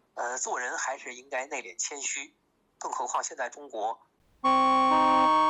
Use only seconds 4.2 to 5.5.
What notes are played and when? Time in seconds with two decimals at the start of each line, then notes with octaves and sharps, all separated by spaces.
4.44 C4 C#6
4.91 D#4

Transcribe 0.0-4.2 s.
呃，做人还是应该内敛谦虚，更何况现在中国